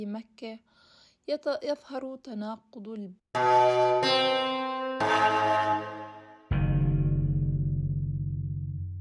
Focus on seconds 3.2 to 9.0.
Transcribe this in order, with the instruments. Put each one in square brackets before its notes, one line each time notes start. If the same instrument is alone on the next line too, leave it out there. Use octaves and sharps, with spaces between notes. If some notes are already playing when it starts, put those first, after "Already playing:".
[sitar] B2
C4
G#2
[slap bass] F#1 D#3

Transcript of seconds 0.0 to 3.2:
مكة يظهر تناقض